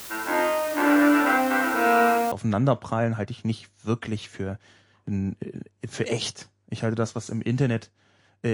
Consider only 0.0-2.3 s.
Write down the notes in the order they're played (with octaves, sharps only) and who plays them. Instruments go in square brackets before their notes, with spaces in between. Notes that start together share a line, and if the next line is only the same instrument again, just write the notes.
[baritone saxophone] A2
[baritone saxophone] F2 [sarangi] D#4
[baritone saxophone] F2 [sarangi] D4
[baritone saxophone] A2
G2
A2
A2
[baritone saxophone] G2 [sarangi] C4
[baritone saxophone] G2
A2
[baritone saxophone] A2 [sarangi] A#3